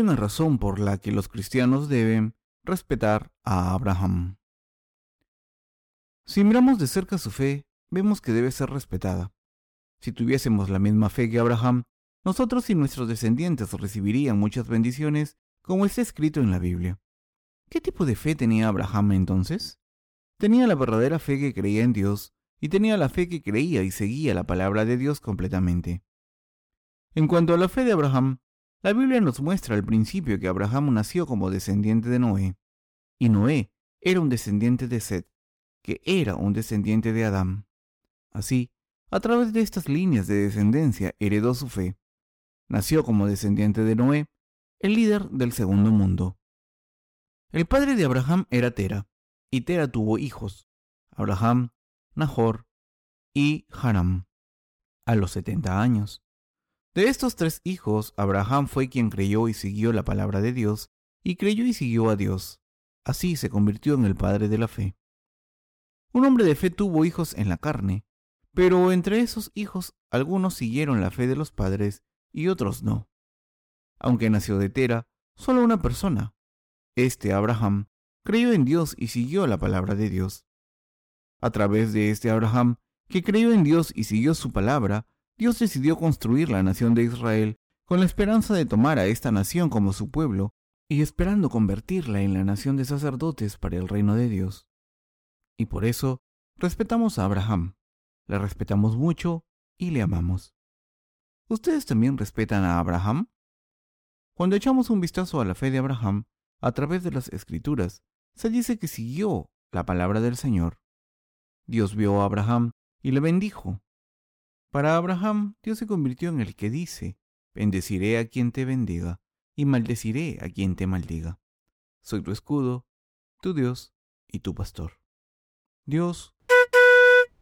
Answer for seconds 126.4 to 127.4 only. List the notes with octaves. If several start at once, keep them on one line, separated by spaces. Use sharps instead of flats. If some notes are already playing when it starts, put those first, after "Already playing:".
B4
B4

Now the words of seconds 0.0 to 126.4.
una razón por la que los cristianos deben respetar a Abraham. Si miramos de cerca su fe, vemos que debe ser respetada. Si tuviésemos la misma fe que Abraham, nosotros y nuestros descendientes recibirían muchas bendiciones como está escrito en la Biblia. ¿Qué tipo de fe tenía Abraham entonces? tenía la verdadera fe que creía en Dios y tenía la fe que creía y seguía la palabra de Dios completamente. En cuanto a la fe de Abraham, la Biblia nos muestra al principio que Abraham nació como descendiente de Noé, y Noé era un descendiente de Seth, que era un descendiente de Adán. Así, a través de estas líneas de descendencia heredó su fe. Nació como descendiente de Noé, el líder del segundo mundo. El padre de Abraham era Tera, y Tera tuvo hijos, Abraham, Nahor y Haram, a los setenta años. De estos tres hijos, Abraham fue quien creyó y siguió la palabra de Dios, y creyó y siguió a Dios. Así se convirtió en el padre de la fe. Un hombre de fe tuvo hijos en la carne, pero entre esos hijos algunos siguieron la fe de los padres y otros no. Aunque nació de Tera, solo una persona, este Abraham, creyó en Dios y siguió la palabra de Dios. A través de este Abraham, que creyó en Dios y siguió su palabra, Dios decidió construir la nación de Israel con la esperanza de tomar a esta nación como su pueblo y esperando convertirla en la nación de sacerdotes para el reino de Dios. Y por eso respetamos a Abraham, le respetamos mucho y le amamos. ¿Ustedes también respetan a Abraham? Cuando echamos un vistazo a la fe de Abraham, a través de las escrituras, se dice que siguió la palabra del Señor. Dios vio a Abraham y le bendijo. Para Abraham, Dios se convirtió en el que dice, bendeciré a quien te bendiga y maldeciré a quien te maldiga. Soy tu escudo, tu Dios y tu pastor. Dios